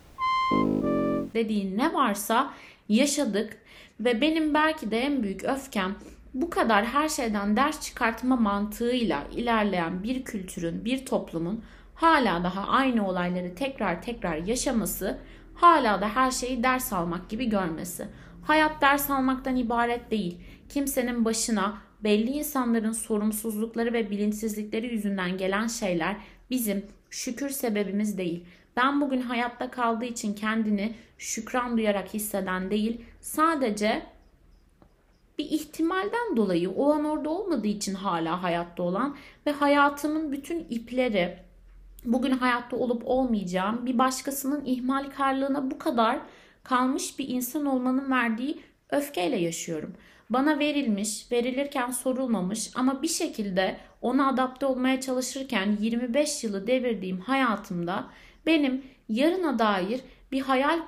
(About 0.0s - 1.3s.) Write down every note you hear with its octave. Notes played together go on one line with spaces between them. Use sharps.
C6
G#1
F#1 D5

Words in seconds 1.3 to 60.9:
dediği ne varsa yaşadık ve benim belki de en büyük öfkem bu kadar her şeyden ders çıkartma mantığıyla ilerleyen bir kültürün, bir toplumun hala daha aynı olayları tekrar tekrar yaşaması, hala da her şeyi ders almak gibi görmesi. Hayat ders almaktan ibaret değil. Kimsenin başına belli insanların sorumsuzlukları ve bilinçsizlikleri yüzünden gelen şeyler bizim şükür sebebimiz değil. Ben bugün hayatta kaldığı için kendini şükran duyarak hisseden değil, sadece bir ihtimalden dolayı o an orada olmadığı için hala hayatta olan ve hayatımın bütün ipleri bugün hayatta olup olmayacağım bir başkasının ihmalkarlığına bu kadar kalmış bir insan olmanın verdiği öfkeyle yaşıyorum. Bana verilmiş, verilirken sorulmamış ama bir şekilde ona adapte olmaya çalışırken 25 yılı devirdiğim hayatımda benim yarına dair bir hayal